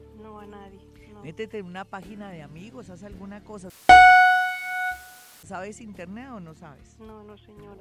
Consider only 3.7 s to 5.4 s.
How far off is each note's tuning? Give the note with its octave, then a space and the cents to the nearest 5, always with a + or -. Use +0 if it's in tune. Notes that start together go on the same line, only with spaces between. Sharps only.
F#5 -15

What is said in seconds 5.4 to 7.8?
¿Sabes internet o no sabes? No, no, señora.